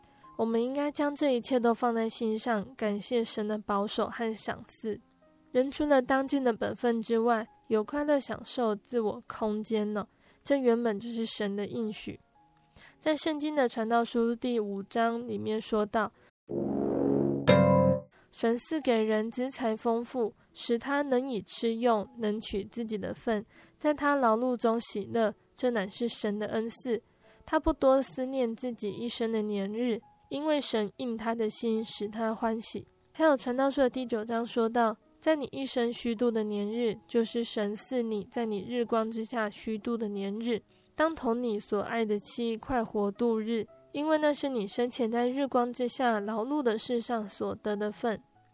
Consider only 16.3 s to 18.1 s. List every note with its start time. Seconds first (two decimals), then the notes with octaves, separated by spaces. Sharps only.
16.50 F#1 C#2
17.47 G2 C#3 F#3 C4 C5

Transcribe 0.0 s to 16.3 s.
我们应该将这一切都放在心上，感谢神的保守和赏赐。人除了当尽的本分之外，有快乐享受自我空间呢？这原本就是神的应许。在圣经的传道书第五章里面说到，